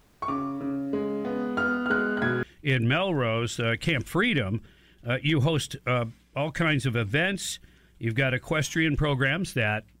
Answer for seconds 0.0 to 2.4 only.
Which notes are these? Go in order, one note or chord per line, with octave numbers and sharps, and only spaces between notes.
C#6
C#3 D6
C#3
G#3
B3
B3 F6
F6
G#3 F#6
F#6
B2 G#6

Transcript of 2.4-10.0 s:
in Melrose, uh, Camp Freedom, uh, you host uh, all kinds of events. You've got equestrian programs that